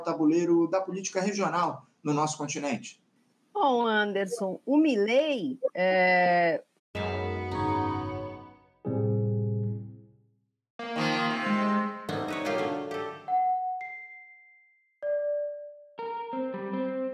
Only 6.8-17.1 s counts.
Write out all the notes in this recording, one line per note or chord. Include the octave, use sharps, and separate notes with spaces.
F#2 G#3 B3 D#4 E5 F5 B6
G#1 C#3 D#4 C#5
A2 C3 G3 C4 E4 G#4
A#3
D#3 F3
C3
G#3
G3 A3 B3 C4 D#4 E4
D#4 B4 C#5
B2 F#3 A#3 F4 G4 F5
D3 A3
G4 A4
F#5
C7
D5
A#4
C4
G3
C4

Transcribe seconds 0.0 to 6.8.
tabuleiro da política regional no nosso continente? Bom, Anderson, o Milley, é,